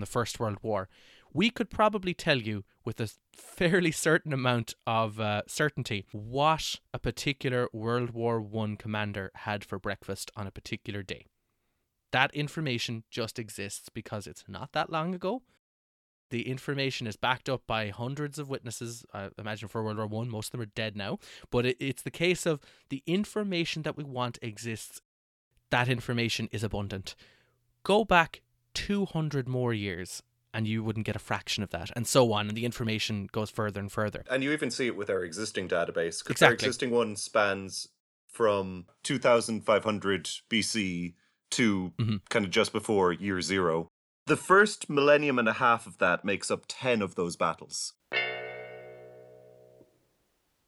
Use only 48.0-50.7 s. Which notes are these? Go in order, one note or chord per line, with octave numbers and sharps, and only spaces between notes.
B1 F#4 A4 F5